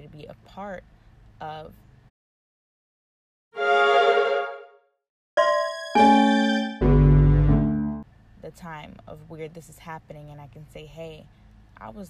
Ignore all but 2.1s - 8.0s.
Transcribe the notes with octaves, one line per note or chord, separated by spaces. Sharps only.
G#4 A#4 C#5 F5
D5 E5 C6 G#6
A3 C#4 G5 G#5 G6 A6
G#1 E2 D3 B3 F#4
D2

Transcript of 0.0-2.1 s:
to be a part of